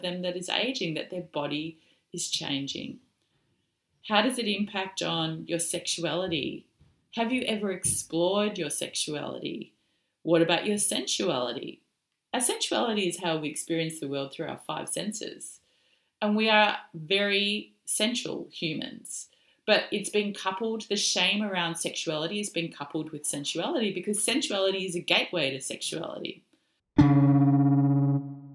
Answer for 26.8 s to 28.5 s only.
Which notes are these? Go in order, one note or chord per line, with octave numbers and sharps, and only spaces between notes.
C#3 C#4 D4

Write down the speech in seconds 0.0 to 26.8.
them that is aging, that their body is changing. How does it impact on your sexuality? Have you ever explored your sexuality? What about your sensuality? Our sensuality is how we experience the world through our five senses. And we are very sensual humans. But it's been coupled, the shame around sexuality has been coupled with sensuality because sensuality is a gateway to sexuality.